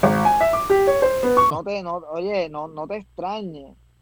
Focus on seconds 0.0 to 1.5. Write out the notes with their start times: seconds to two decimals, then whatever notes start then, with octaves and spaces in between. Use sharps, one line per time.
0.03 G#1
0.25 G#5
0.41 E5
0.53 D6
0.70 G4
0.87 C#5
1.02 C5
1.23 B3
1.37 C#6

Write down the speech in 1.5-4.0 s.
No te, no, oye, no, no te extrañes